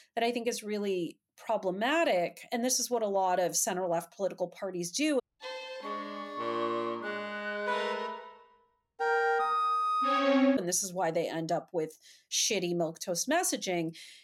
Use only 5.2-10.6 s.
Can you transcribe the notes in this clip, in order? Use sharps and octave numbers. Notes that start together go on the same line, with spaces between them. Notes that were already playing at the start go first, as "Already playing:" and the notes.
C5 A5
G#3 D4 C#6
A#2
G#3 F#6
A3 A#4 B4
A#4 G5
D#6
C4 C#4 C#5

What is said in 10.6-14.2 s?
And this is why they end up with shitty milquetoast messaging